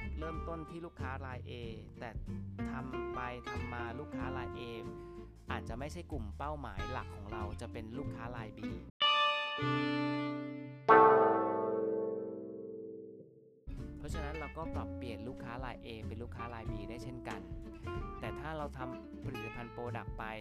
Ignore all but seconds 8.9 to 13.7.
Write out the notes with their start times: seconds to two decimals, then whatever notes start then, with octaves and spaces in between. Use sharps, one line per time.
9.02 D5 A5 D#6
9.58 C3 D4 A4
10.89 C2 A2 A3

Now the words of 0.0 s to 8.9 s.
เริ่มต้นที่ลูกค้าราย A แต่ทำไป ทำมาลูกค้าราย A อาจจะไม่ใช่กลุ่มเป้าหมายหลักของเราจะเป็นลูกค้าราย B